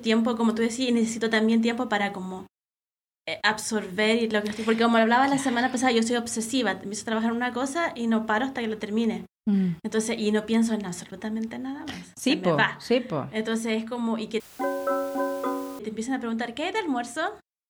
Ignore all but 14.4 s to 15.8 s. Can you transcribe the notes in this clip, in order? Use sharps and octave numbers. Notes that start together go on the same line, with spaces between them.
C#4 F#4 C#5
C#4 F#4 C#5 E6
C#4 F#4 C#5
C#4 F#4 B4 D#6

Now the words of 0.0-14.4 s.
tiempo, como tú decías, necesito también tiempo para como eh, absorber y lo que estoy. Porque como hablaba la semana pasada, yo soy obsesiva. Empiezo a trabajar una cosa y no paro hasta que lo termine. Mm. Entonces, y no pienso en absolutamente nada más. Sí, po, sí, po. Entonces es como, y que